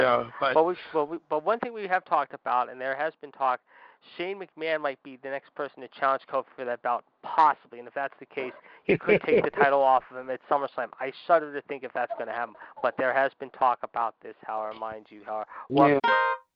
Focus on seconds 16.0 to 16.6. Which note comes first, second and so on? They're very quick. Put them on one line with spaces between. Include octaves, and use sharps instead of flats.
A#4 C5 D#5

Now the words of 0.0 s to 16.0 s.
Yeah, but But we, but we, but one thing we have talked about, and there has been talk, Shane McMahon might be the next person to challenge Kofi for that belt, possibly. And if that's the case, he could take the title off of him at SummerSlam. I shudder to think if that's going to happen. But there has been talk about this. However, mind you, however, we'll Yeah.